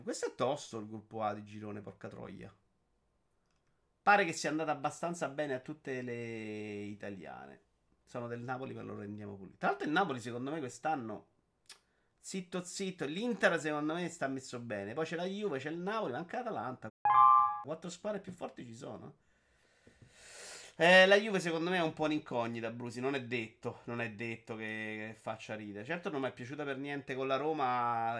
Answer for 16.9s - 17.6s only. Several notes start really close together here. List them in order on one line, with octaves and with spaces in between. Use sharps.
G#5 C6 D6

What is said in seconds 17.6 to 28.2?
Quattro squadre più forti ci sono. Eh, la Juve, secondo me, è un po' un'incognita, Brusi. Non è detto. Non è detto che, che faccia ridere. Certo, non mi è piaciuta per niente con la Roma.